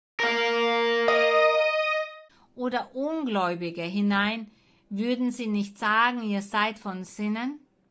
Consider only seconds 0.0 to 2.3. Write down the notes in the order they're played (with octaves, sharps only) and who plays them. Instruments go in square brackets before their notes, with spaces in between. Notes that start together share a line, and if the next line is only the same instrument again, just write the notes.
[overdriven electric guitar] A#4 F5
[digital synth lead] D#5